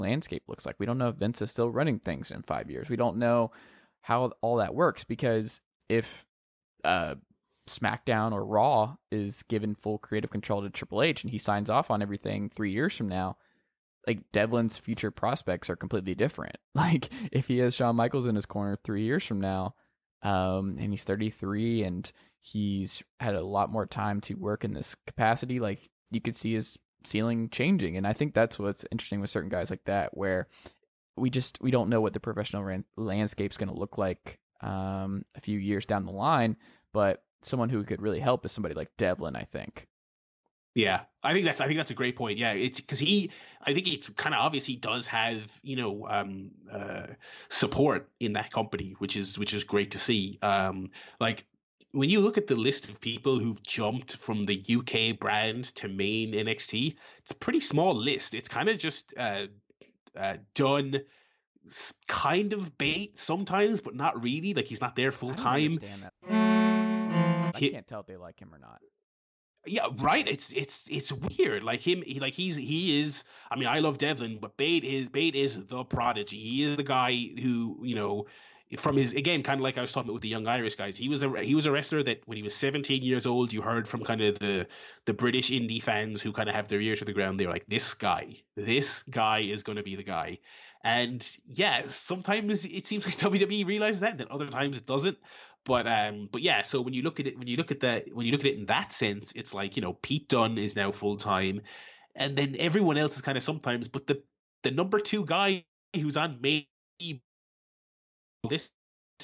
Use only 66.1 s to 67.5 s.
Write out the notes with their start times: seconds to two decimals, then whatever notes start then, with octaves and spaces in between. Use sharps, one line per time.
66.26 F#3 A3
67.08 E3 F3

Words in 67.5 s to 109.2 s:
I can't tell if they like him or not yeah, right. It's it's it's weird. Like him, he, like he's he is. I mean, I love Devlin, but Bate is Bate is the prodigy. He is the guy who you know from his again, kind of like I was talking about with the young Irish guys. He was a he was a wrestler that when he was 17 years old, you heard from kind of the the British indie fans who kind of have their ear to the ground. They're like, "This guy, this guy is going to be the guy." And yeah, sometimes it seems like WWE realizes that, and other times it doesn't. But um, but yeah. So when you look at it, when you look at that, when you look at it in that sense, it's like you know Pete Dunne is now full time, and then everyone else is kind of sometimes. But the the number two guy who's on maybe this